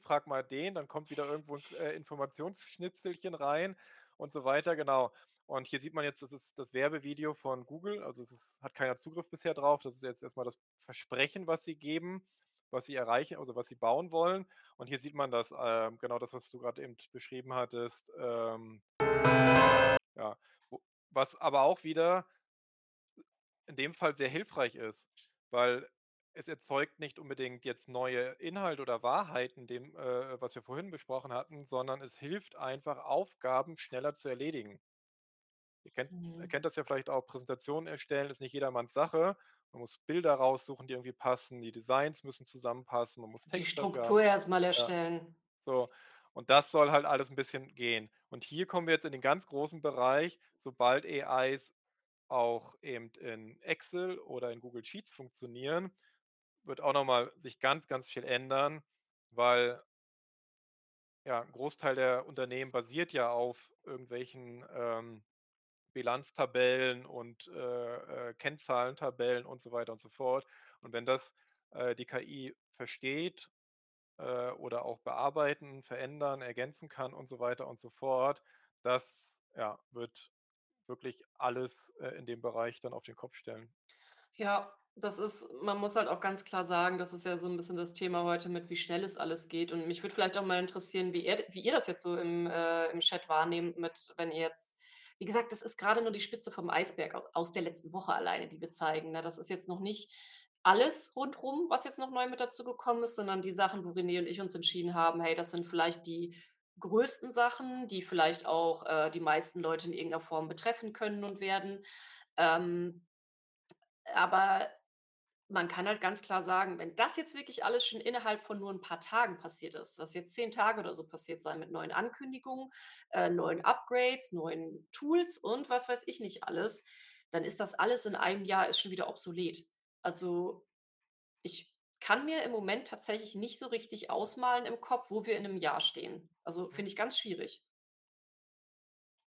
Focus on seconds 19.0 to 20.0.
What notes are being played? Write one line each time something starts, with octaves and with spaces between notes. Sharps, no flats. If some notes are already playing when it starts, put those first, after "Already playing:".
Already playing: C#2 C3 E3 G#3 G#4 A4
C3 B4
B4
A1 C5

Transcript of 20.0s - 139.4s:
ja, was aber auch wieder in dem Fall sehr hilfreich ist, weil es erzeugt nicht unbedingt jetzt neue Inhalte oder Wahrheiten, dem, äh, was wir vorhin besprochen hatten, sondern es hilft einfach, Aufgaben schneller zu erledigen. Ihr kennt Mhm. kennt das ja vielleicht auch, Präsentationen erstellen ist nicht jedermanns Sache. Man muss Bilder raussuchen, die irgendwie passen, die Designs müssen zusammenpassen, man muss Die Textangaben Struktur erst mal ja, erstellen. so. Und das soll halt alles 'n bisschen gehen. Und hier kommen wir jetzt in den ganz großen Bereich, sobald AIs auch eben in Excel oder in Google Sheets funktionieren, wird auch noch mal sich ganz, ganz viel ändern, weil ja, 'n Großteil der Unternehmen basiert ja auf irgendwelchen, ähm, Bilanztabellen und, äh, äh, Kennzahlentabellen und so weiter und so fort. Und wenn das, äh, die KI versteht, äh, oder auch bearbeiten, verändern, ergänzen kann und so weiter und so fort, das, ja, wird wirklich alles, äh, in dem Bereich dann auf den Kopf stellen. Ja, das ist man muss halt auch ganz klar sagen, das ist ja so 'n bisschen das Thema heute mit, wie schnell es alles geht. Und mich würde vielleicht auch mal interessieren, wie ihr d wie ihr das jetzt so im, äh im Chat wahrnehmt mit wenn ihr jetzt wie gesagt, das ist grade nur die Spitze vom Eisberg aus der letzten Woche alleine, die wir zeigen, ne? Das ist jetzt noch nicht alles rundrum, was jetzt noch neu mit dazugekommen ist, sondern die Sachen, wo René und ich uns entschieden haben: „Hey, das sind vielleicht die größten Sachen, die vielleicht auch, äh, die meisten Leute in irgend 'ner Form betreffen können und werden.“ Ähm, aber man kann halt ganz klar sagen, wenn das jetzt wirklich alles schon innerhalb von nur 'n paar Tagen passiert ist, lass jetzt 10 Tage oder so passiert sein mit neuen Ankündigungen, äh, neuen Upgrades, neuen Tools und was weiß ich nicht alles, dann ist das alles in einem Jahr ist schon wieder obsolet. Also, ich kann mir im Moment tatsächlich nicht so richtig ausmalen im Kopf, wo wir in 'nem Jahr stehen. Also, finde ich ganz schwierig.